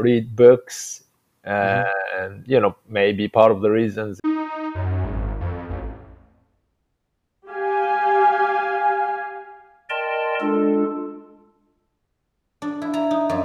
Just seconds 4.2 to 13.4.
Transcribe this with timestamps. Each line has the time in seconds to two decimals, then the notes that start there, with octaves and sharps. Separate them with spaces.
4.24 D#4
4.75 F#2
5.04 G#1
5.40 F2
5.70 A1
7.48 G4 F5 G#5
9.90 A#4 D5 D#5 G5 A5 C6
10.40 G#3 D4 F4 A4
12.62 D4
12.82 E4
12.94 A#5
13.11 D#4
13.30 F#2